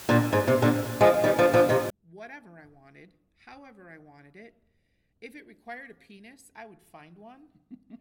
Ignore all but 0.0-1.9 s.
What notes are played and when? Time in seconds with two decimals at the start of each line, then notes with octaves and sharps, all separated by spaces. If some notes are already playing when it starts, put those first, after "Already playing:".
0.09 A#2 D3
0.33 G#2
0.48 C3
0.62 A#2 D3
1.01 F3 G#3
1.24 D#3 G3
1.39 D3 F3
1.54 D3 F3
1.69 C3 D#3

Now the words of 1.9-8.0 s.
whatever I wanted, however I wanted it. If it required a penis, I would find one.